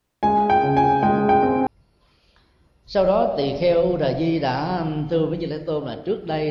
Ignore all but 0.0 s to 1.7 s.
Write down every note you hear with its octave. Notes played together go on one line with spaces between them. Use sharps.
G#3 G#5
G5
C#3
G#5
G#3 G5
G5
C4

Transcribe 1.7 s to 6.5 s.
Sau đó tỳ kheo đà di đã thưa với như thế tôn là trước đây